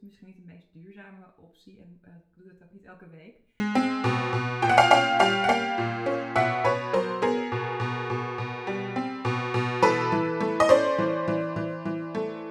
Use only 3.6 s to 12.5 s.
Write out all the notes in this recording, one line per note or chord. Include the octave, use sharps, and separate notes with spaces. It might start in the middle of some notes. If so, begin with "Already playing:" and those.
Already playing: G#3
C4
B2
B2
A#2 G5
F#5
F5 G5
C#4 F5 G5
G3 F5 G5
F#5
A#3 F5 G5
A#2
C#4
B2 E5 F#5
B2 B4 C#5
F#3 A#4 C5
B3 G#4 A#4
B2
B2
B2
B2
G3
C4
B2
B2
E3 A4 B4
E3
A3
D#5
C#4 C5 D5
E3
E3
E3
E3
A3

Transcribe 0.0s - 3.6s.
Misschien niet de meest duurzame optie en uh, ik doe dat ook niet elke week.